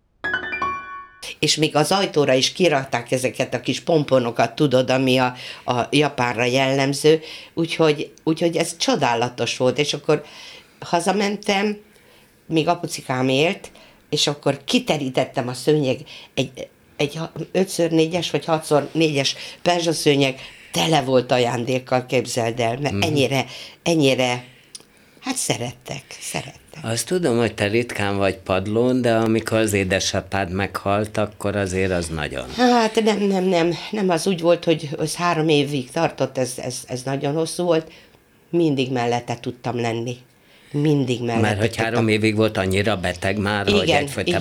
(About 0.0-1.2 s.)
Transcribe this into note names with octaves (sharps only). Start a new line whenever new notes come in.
G#6
F#6
A6
D7
C#6